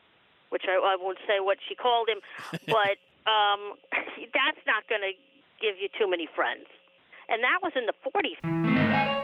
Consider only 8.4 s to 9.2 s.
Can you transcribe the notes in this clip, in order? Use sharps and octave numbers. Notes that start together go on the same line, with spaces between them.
E3
A3 C4
G#2 D#3 A3 A#4 D#5
C5 F5 G#5
C#5